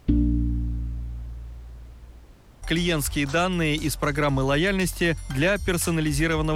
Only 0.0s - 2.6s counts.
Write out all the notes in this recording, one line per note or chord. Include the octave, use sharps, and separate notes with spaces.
A#1 D4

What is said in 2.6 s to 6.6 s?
клиентские данные из программы лояльности для персонализированного